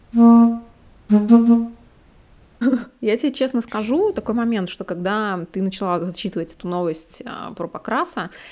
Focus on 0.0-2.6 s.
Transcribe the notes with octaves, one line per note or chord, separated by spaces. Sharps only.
A#3
G#3
A#3
A#3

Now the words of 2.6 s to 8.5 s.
Я тебе честно скажу, такой момент, что когда ты начала зачитывать эту новость а, про покраса,